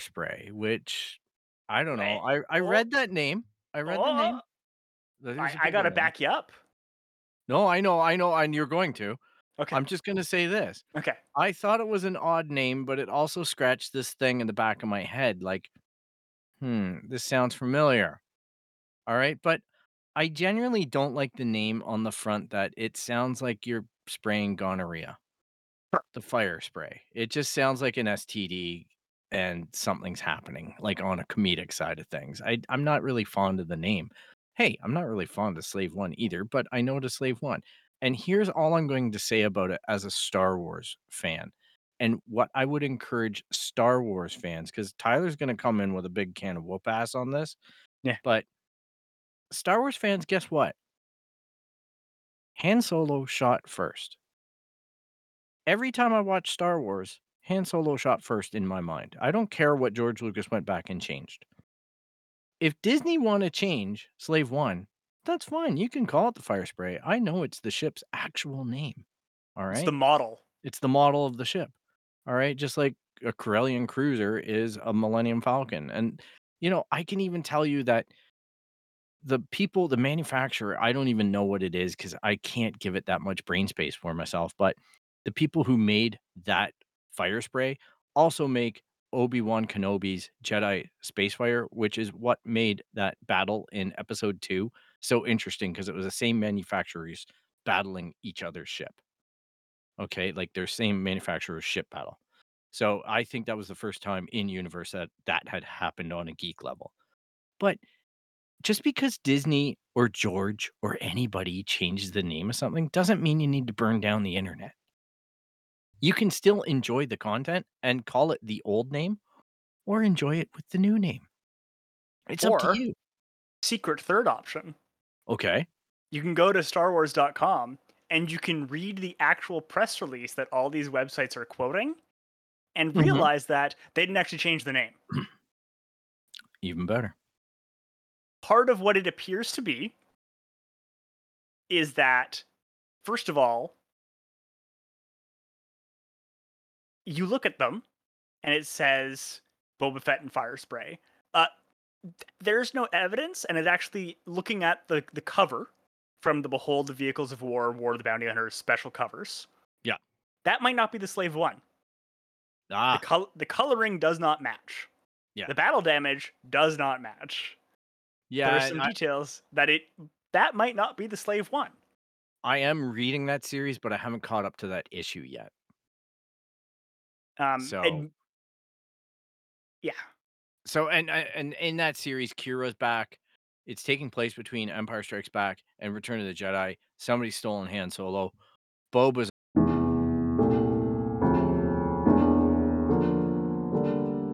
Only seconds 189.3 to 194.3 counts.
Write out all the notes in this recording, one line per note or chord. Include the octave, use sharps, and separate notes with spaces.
F1 E2 E3
C2 A#2 A3
E1 D2 C3 F3
E1 E2 E3 A#3 D4
D3 F3 A#3
D3 G3 A#3